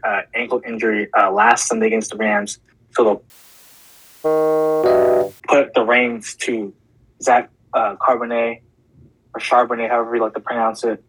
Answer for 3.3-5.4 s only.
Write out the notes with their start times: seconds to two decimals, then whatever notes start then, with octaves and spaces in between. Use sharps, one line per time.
4.24 D#3
4.84 G2 F#4 D#5 E5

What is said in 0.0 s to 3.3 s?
uh, ankle injury uh, last Sunday against the Rams, so they'll